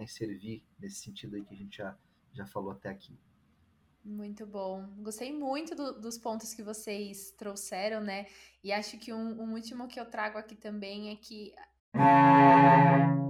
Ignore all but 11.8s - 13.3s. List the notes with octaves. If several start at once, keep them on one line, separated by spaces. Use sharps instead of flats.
C#3 E3 A5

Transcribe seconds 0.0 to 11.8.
Em servir nesse sentido aí que a gente já, já falou até aqui. Muito bom. Gostei muito do, dos pontos que vocês trouxeram, né? E acho que um, um último que eu trago aqui também é que,